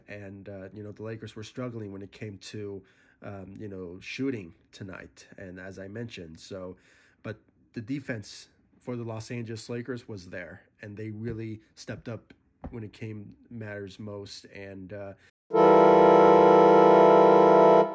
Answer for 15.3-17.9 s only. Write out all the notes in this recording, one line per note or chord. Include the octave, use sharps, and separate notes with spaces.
E3 G3 E4 F4 A4 A#4